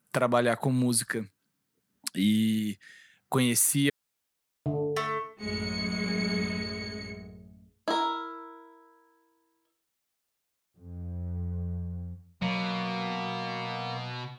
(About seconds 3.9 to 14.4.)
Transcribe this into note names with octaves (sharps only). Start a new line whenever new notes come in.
D3
A3
A1 F#2 G#3 C#7
E4 A#4
F2
B2 F#3 A#3